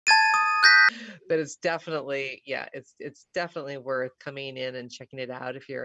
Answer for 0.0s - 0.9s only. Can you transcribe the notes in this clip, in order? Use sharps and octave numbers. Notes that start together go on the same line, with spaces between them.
A5 G#6 A6 D#7
D#6
F#6 G6 A#6 B6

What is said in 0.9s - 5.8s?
it's definitely, yeah, it's it's definitely worth coming in and checking it out if you're